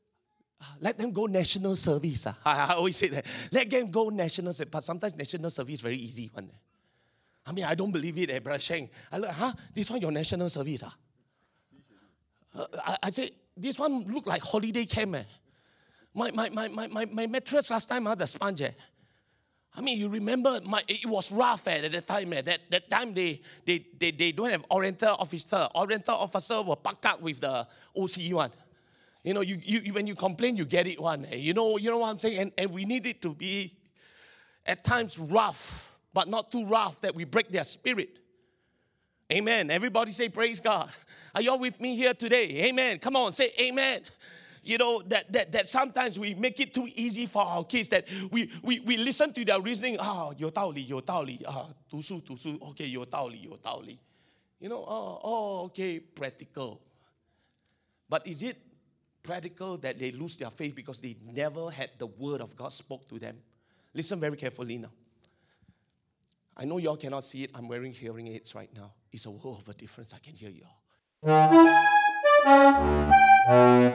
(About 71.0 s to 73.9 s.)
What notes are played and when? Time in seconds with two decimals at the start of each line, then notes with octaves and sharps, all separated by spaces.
71.25 D#3
71.51 E4
71.65 G#5
72.25 D5
72.45 C#4
72.75 D2
73.11 G5
73.46 B2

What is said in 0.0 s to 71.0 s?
ah, let them go national service. Uh. I, always say that. Let them go national service. But sometimes national service is very easy one. Eh. I mean, I don't believe it, eh, Brother Sheng. I look, huh? This one your national service. Ah? Uh, I, I say, this one look like holiday camp. Eh. My, my, my, my, my, mattress last time, uh, the sponge. Eh. I mean, you remember my, it was rough eh, at that time. Eh. That, that time they, they, they, they don't have oriental officer. Oriental officer were packed up with the OC one. You know, you, you, when you complain, you get it one. Eh. You know, you know what I'm saying? And, and we need it to be at times rough, but not too rough that we break their spirit. Amen. Everybody say praise God. Are y'all with me here today? Amen. Come on, say amen you know, that, that, that sometimes we make it too easy for our kids that we, we, we listen to their reasoning, ah, 有道理,有道理, ah, 读书,读书, okay, 有道理,有道理. You know, oh, oh, okay, practical. But is it practical that they lose their faith because they never had the word of God spoke to them? Listen very carefully now. I know y'all cannot see it. I'm wearing hearing aids right now. It's a world of a difference. I can hear y'all.